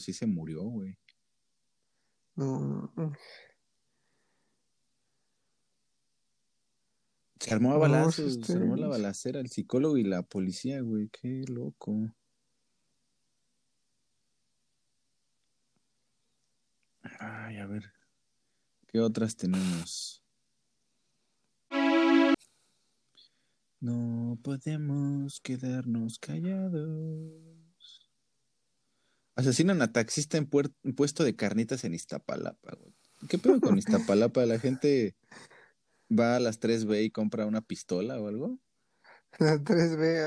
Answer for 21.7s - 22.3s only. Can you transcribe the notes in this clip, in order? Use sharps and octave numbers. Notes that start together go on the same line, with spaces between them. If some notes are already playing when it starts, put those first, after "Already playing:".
Already playing: C#4 E4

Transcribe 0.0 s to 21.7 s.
sí se murió, güey. No, Se armó a balazos, se armó la balacera, el psicólogo y la policía, güey. Qué loco. Ay, a ver. ¿Qué otras tenemos?